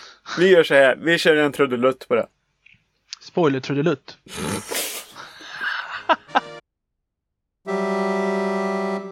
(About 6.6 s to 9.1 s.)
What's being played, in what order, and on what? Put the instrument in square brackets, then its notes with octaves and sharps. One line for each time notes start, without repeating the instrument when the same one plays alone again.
[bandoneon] F#3 G3 G4 E5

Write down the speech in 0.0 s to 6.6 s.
Vi gör så här. Vi kör en trudelutt på det. spoiler trudelutt.